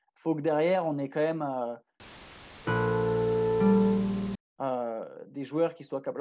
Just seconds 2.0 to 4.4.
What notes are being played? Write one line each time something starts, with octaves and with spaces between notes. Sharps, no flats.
A#1 A4 F#6 D#7
G3